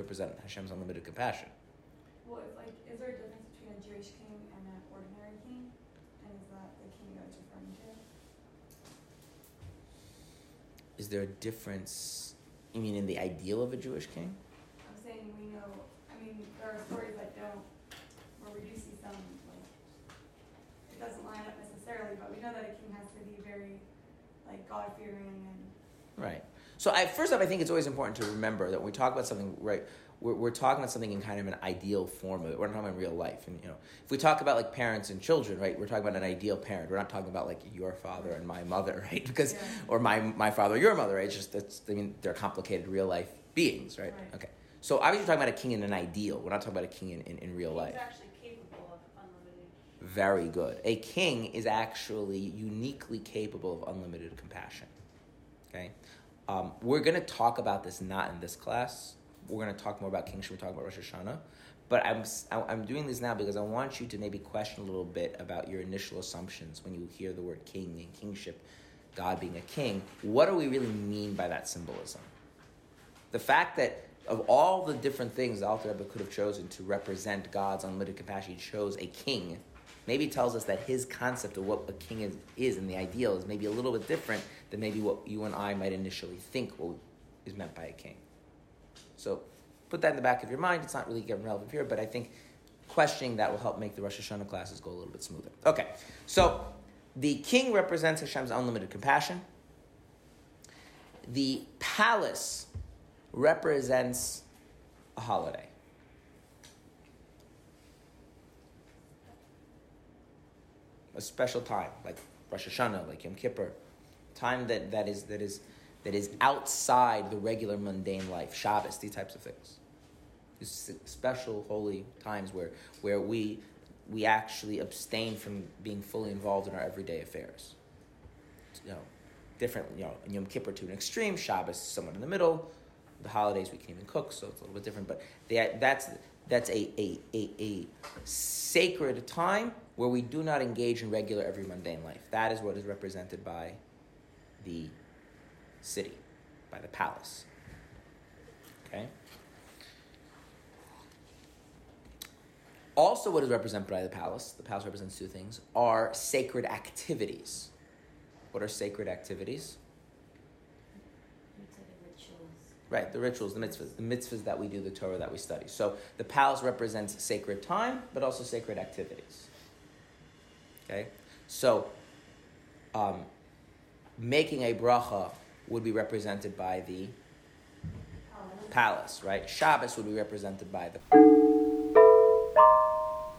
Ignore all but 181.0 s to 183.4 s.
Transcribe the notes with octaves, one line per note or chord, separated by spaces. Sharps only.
D4 D#4 A4 F#5
A4 B4 E5 B5
D#5 A#5 C6 D6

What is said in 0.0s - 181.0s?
to represent Hashem's unlimited compassion? Well, it's like, is there a difference between a Jewish king and an ordinary king? And is that the king that it's referring to? Is there a difference? You mean in the ideal of a Jewish king? I'm saying we know, I mean, there are stories that don't, where we do see some, like, it doesn't line up necessarily, but we know that a king has to be very, like, God-fearing and Right. So, I, first off, I think it's always important to remember that when we talk about something, right, we're, we're talking about something in kind of an ideal form of it. We're not talking about real life. And, you know, if we talk about like parents and children, right, we're talking about an ideal parent. We're not talking about like your father and my mother, right? Because, Yeah. or my, my father, your mother, right? It's just, that's, I mean, they're complicated real life beings, right? Right. Okay. So, obviously, we're talking about a king in an ideal. We're not talking about a king in, in, in real life. Actually capable of unlimited. Very good. A king is actually uniquely capable of unlimited compassion. Okay? Um, we're going to talk about this not in this class. We're going to talk more about kingship. We're talking about Rosh Hashanah. But I'm, I'm doing this now because I want you to maybe question a little bit about your initial assumptions when you hear the word king and kingship, God being a king. What do we really mean by that symbolism? The fact that of all the different things the Alter Rebbe could have chosen to represent God's unlimited compassion, he chose a king. Maybe tells us that his concept of what a king is, is and the ideal is maybe a little bit different than maybe what you and I might initially think what is meant by a king. So put that in the back of your mind. It's not really getting relevant here, but I think questioning that will help make the Rosh Hashanah classes go a little bit smoother. Okay, so the king represents Hashem's unlimited compassion. The palace represents a holiday. A special time, like Rosh Hashanah, like Yom Kippur, time that, that is that is that is outside the regular mundane life, Shabbos, these types of things. These special holy times where where we we actually abstain from being fully involved in our everyday affairs. You know, different, you know, Yom Kippur to an extreme, Shabbos somewhat in the middle. The holidays we can even cook, so it's a little bit different. But they, that's that's a, a, a, a sacred time where we do not engage in regular every mundane life. That is what is represented by the city, by the palace. Okay? Also, what is represented by the palace, the palace represents two things, are sacred activities. What are sacred activities? Right, the rituals, the mitzvahs, the mitzvahs that we do, the Torah that we study. So the palace represents sacred time, but also sacred activities. Okay, so um, making a bracha would be represented by the palace, right? Shabbos would be represented by the